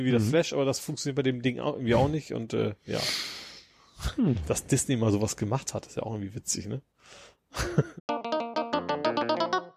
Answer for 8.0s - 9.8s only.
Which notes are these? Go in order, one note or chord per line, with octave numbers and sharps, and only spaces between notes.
A#3 D4
A#3
D#4
A#3
A#3 D#4
F2 D4
D3 D4
A#2 D#4
D4
A#2
D#4
F3 E4
F#4